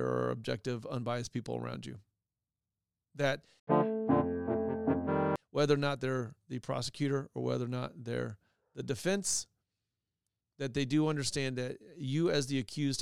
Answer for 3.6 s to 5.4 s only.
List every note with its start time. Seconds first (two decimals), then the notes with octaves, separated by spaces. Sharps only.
3.69 D3 F3 A3
4.08 F2 A#2 D3
4.48 A#2 A3
4.67 C3
4.87 F2 C3 D#3
5.06 D#3 G3